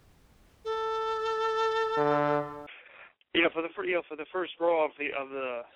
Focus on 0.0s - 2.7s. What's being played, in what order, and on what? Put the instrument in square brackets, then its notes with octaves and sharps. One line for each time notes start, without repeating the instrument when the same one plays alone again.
[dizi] A4
[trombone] D3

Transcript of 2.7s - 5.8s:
you know, for the you know for the first Raw of the of the